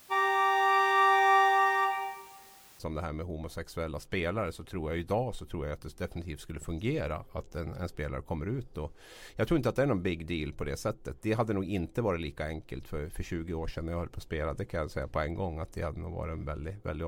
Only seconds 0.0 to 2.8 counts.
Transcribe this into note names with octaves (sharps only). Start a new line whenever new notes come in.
G4 A#5 D6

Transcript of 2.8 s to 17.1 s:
som det här med homosexuella spelare så tror jag idag så tror jag att det definitivt skulle fungera att en, en spelare kommer ut. då. jag tror inte att det är någon big deal på det sättet. Det hade nog inte varit lika enkelt för, för 20 år sedan när jag höll på att spela. Det kan jag säga på en gång att det hade nog varit en väldig, väldig